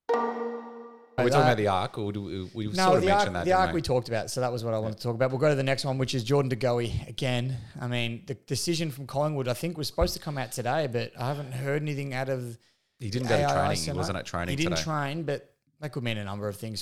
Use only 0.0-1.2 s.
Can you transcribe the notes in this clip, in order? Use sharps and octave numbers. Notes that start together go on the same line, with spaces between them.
A#3 A#4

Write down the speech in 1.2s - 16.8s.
Are we talking Uh, about the arc, or do we, we No, sort of the mentioned arc, that? the didn't arc we? we talked about, so that was what I wanted to talk about. We'll go to the next one, which is Jordan De DeGoey again. I mean, the decision from Collingwood, I think, was supposed to come out today, but I haven't heard anything out of. He didn't go to AII training. He Centre. wasn't at training He didn't today. train, but that could mean a number of things.